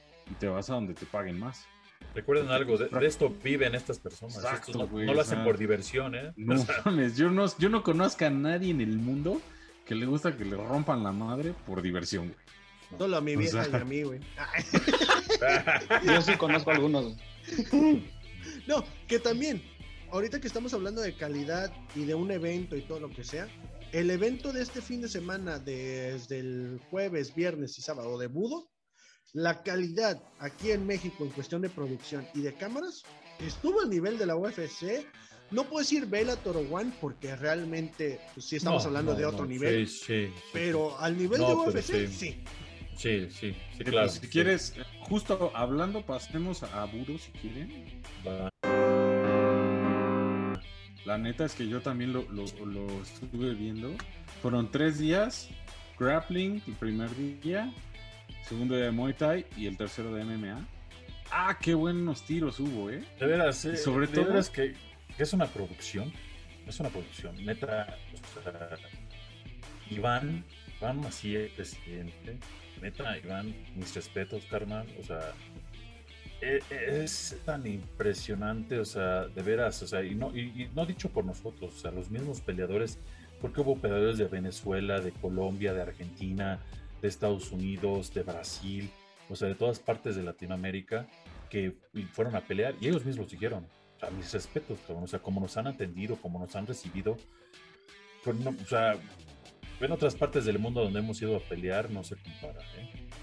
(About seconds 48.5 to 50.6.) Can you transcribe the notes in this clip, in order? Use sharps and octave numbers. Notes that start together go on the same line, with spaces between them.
G#2 G3 C4 C5
G#2 G3 C4
G#2 G3 C4